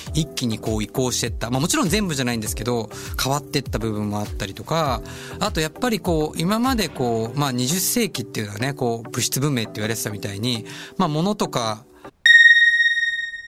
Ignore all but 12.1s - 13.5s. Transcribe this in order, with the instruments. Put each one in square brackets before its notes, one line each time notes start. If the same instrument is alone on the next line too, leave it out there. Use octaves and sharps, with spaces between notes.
[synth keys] A#6